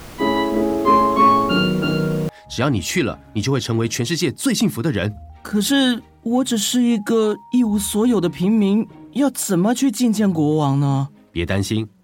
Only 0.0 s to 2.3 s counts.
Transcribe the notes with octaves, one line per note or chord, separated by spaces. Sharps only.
A3 C#4 E4 G#4 B5
A3 C#4 E4 G#4
A3 C#4 E4 G#4 C6
A3 C#4 E4 G#4 C#6
D#3 F#3 B3 F6
D#3 F#3 B3 F6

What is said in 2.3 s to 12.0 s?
只要你去了，你就会成为全世界最幸福的人。可是我只是一个一无所有的平民，要怎么去觐见国王呢？别担心，